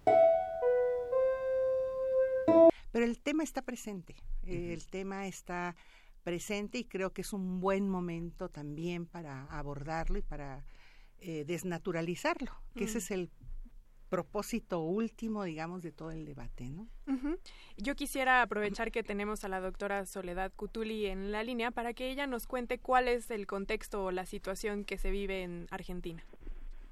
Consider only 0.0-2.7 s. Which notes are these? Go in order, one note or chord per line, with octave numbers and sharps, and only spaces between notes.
E5 F#5
B4
C5
E4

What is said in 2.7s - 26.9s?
pero el tema está presente, eh, el tema está presente y creo que es un buen momento también para abordarlo y para eh, desnaturalizarlo, que ese es el propósito último, digamos, de todo el debate, ¿no? Yo quisiera aprovechar que tenemos a la doctora Soledad Cutuli en la línea para que ella nos cuente cuál es el contexto o la situación que se vive en Argentina.